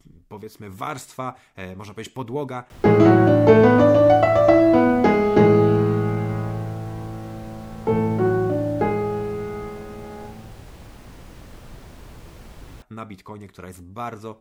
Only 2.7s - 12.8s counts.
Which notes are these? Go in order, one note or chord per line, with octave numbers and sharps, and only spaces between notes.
A2 E3 G#3 G#4
E4
F#3 F#4
D4
A3 A4
B3 B4
D4 D5
D4 D5
F#5
E5
D5
E4 E5
B3 B4
G#3 G#4
A2 E3 G#3 G#4
A2 E3 A3 A4
F#3 F#4
D4
G#3 G#4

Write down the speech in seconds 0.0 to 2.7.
powiedzmy warstwa, e, można powiedzieć podłoga